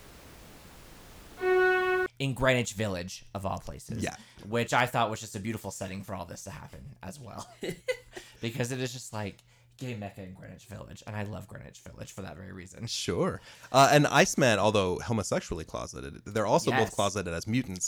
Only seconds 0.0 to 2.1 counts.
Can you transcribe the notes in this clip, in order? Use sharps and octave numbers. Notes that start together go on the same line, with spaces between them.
F#4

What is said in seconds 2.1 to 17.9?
in Greenwich Village of all places. Yeah. Which I thought was just a beautiful setting for all this to happen as well. because it is just like gay mecca in Greenwich Village. And I love Greenwich Village for that very reason. Sure. Uh, and Iceman, although homosexually closeted, they're also both closeted as mutants